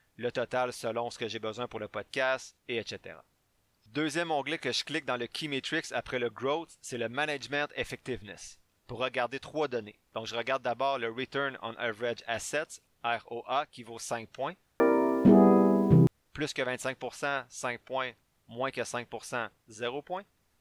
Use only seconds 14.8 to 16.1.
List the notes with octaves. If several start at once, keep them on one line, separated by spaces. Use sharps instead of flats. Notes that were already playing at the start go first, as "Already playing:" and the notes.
Already playing: C4 E4 G4 A#4 D5
G3 B3 E4 G#4
C3 E3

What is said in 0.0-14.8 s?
le total selon ce que j'ai besoin pour le podcast, et etc. Deuxième onglet que je clique dans le Key Matrix après le Growth, c'est le Management Effectiveness pour regarder trois données. Donc je regarde d'abord le Return on Average Assets, ROA, qui vaut 5 points.